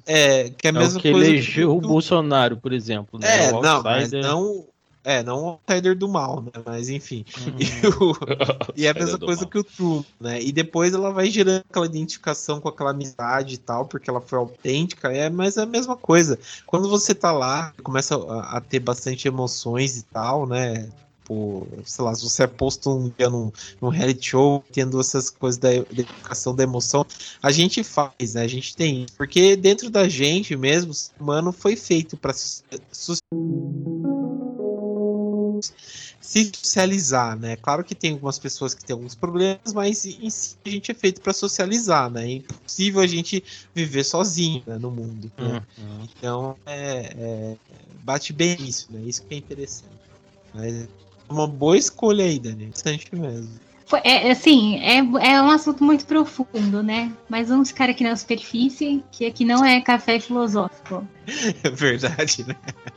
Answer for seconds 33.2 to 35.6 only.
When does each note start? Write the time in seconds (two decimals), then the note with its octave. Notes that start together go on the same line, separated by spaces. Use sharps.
33.32 E3
33.49 C#3
33.86 E3
34.04 C#4
34.23 B3
34.41 B3
34.59 G#3
34.78 G#3
34.96 G#3
35.14 G#3
35.33 G#3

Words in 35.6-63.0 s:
socializar, né? Claro que tem algumas pessoas que têm alguns problemas, mas em si a gente é feito para socializar, né? É impossível a gente viver sozinho né, no mundo. né? Uhum. Então, é, é, bate bem isso, né? Isso que é interessante. Mas uma boa escolha aí, Dani. Interessante mesmo. Foi- É, assim, é, é um assunto muito profundo, né? Mas vamos ficar aqui na superfície, que aqui não é café filosófico. É verdade, né?